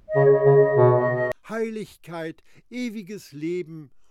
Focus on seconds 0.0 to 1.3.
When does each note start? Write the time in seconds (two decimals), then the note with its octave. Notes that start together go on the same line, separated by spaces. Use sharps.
0.09 D#5
0.16 C#3
0.25 C#5
0.31 D#5
0.46 C#3
0.54 D#5
0.76 B2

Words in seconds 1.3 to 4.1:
Heiligkeit, ewiges Leben